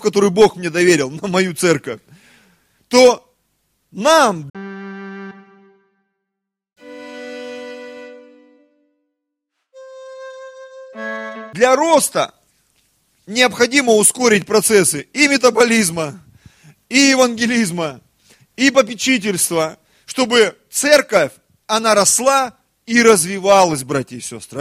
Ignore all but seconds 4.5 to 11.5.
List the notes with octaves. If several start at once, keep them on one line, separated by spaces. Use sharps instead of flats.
G3
B3 D4 B4
C5
A3 C#5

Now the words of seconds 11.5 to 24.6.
для роста необходимо ускорить процессы и метаболизма, и евангелизма, и попечительства, чтобы церковь, она росла и развивалась, братья и сестры.